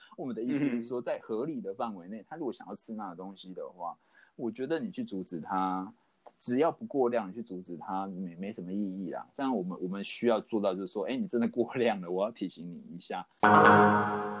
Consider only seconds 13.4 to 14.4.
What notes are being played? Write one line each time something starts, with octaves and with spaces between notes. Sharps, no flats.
G#2
D#3
G#2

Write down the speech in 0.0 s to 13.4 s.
我们的意思是说，在合理的范围内，他如果想要吃那个东西的话，我觉得你去阻止他。只要不过量，去阻止它没没什么意义啦。当然，我们我们需要做到就是说，哎、欸，你真的过量了，我要提醒你一下，